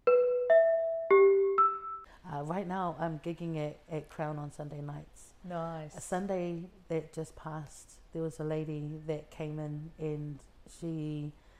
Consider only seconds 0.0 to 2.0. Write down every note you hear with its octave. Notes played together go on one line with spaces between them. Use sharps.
B4
E5
G4
E6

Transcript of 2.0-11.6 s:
uh, right now I'm gigging at, at Crown on Sunday nights a Nice. Sunday that just passed, there was a lady that came in and she,